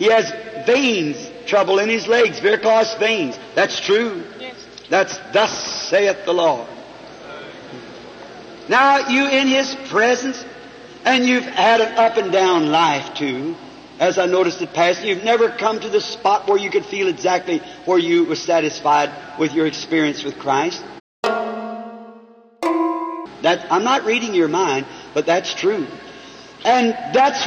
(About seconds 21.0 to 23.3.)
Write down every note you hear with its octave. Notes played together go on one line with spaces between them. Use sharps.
A3 A#3
E4 F4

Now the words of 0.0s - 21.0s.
has veins, trouble in his legs, varicose veins. That's true. Yes. That's thus saith the Lord. Now you in His presence, and you've had an up and down life too, as I noticed it past. You've never come to the spot where you could feel exactly where you were satisfied with your experience with Christ.